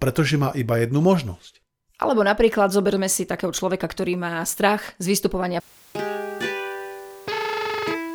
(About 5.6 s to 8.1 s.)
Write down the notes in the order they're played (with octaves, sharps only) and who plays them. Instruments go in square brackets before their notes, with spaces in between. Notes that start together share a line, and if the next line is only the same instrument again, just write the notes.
[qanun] G#3 G4
G4 B4 D5
[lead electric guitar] G#4 A4
[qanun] E4